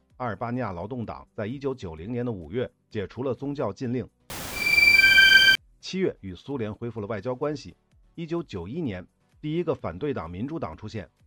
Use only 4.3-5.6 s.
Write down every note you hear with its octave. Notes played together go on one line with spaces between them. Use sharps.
D7
G6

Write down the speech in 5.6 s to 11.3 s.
七月与苏联恢复了外交关系。一九九一年，第一个反对党民主党出现。